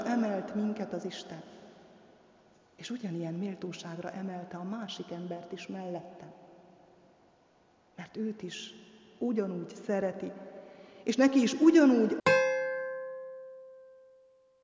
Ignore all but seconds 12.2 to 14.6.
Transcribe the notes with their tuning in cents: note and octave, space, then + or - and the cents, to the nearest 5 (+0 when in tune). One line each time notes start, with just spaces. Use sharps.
C5 +0 G#5 +35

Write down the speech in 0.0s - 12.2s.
emelt minket az Isten. És ugyanilyen méltóságra emelte a másik embert is mellettem. Mert őt is ugyanúgy szereti, és neki is ugyanúgy